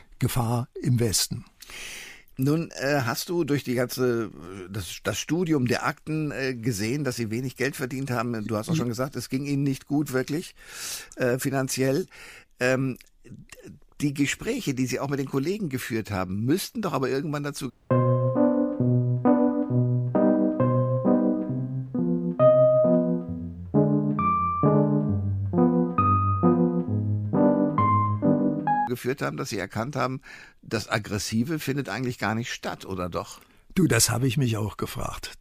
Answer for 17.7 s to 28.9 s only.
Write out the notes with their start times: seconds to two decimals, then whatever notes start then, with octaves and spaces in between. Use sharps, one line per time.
17.91 B2 C5
18.35 B3 D4
18.80 B2
19.25 B3 D4
19.70 B2
20.15 G3 B3 D#4
20.60 B2 C5
21.05 G3 B3 D#4
21.49 C3
21.94 F3 B3
22.39 C3 D#5
22.84 F3 B3
23.29 F2
23.74 D3 G#3 D4
24.19 F2 D6
24.63 D3 G#3 D4
25.09 G2
25.53 F3 B3
25.98 G2 D#6
26.43 F3 B3
26.88 G#2
27.33 D#3 G3 B3 D4
27.78 G#2 C6
28.22 D#3 G3 B3 D4
28.67 G#5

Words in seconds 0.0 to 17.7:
Gefahr im Westen. Nun äh, hast du durch die ganze das, das Studium der Akten äh, gesehen, dass sie wenig Geld verdient haben. Du hast auch schon gesagt, es ging ihnen nicht gut wirklich äh, finanziell. Ähm, die Gespräche, die Sie auch mit den Kollegen geführt haben, müssten doch aber irgendwann dazu